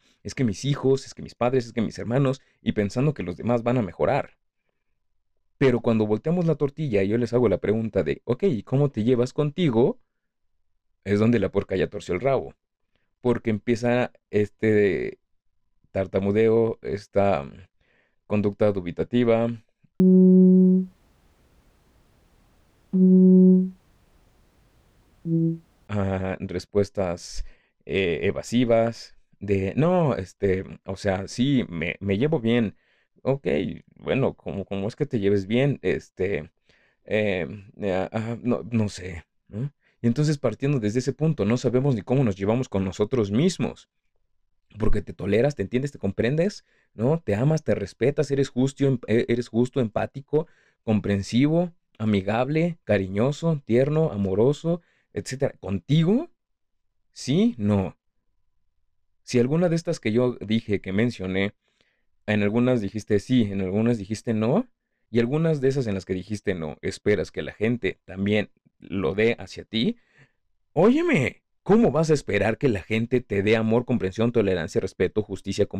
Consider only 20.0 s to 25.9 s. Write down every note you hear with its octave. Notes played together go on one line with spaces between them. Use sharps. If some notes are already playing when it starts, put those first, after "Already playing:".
Already playing: F#3
F#3
E3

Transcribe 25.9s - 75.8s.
respuestas eh, evasivas, de, no, este, o sea, sí, me, llevo bien, ok, bueno, ¿cómo, cómo es que te lleves bien? Este, em, ah, no, no sé, Y entonces partiendo desde ese punto, no sabemos ni cómo nos llevamos con nosotros mismos porque te toleras, te entiendes, te comprendes, ¿no? Te amas, te respetas, eres justo, em, e, eres justo, empático, comprensivo, amigable, cariñoso, tierno, amoroso, etcétera. ¿Contigo? ¿Sí? No. Si alguna de estas que yo dije, que mencioné, en algunas dijiste sí, en algunas dijiste no, y algunas de esas en las que dijiste no, esperas que la gente también lo dé hacia ti. Óyeme, ¿cómo vas a esperar que la gente te dé amor, comprensión, tolerancia, respeto, justicia,